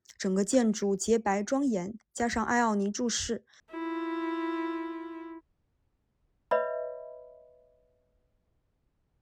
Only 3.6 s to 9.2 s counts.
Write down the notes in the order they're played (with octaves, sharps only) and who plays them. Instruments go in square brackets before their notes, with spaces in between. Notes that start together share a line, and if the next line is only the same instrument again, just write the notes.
[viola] E4 F4
[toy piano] B4 C#5 D#5 E5 B5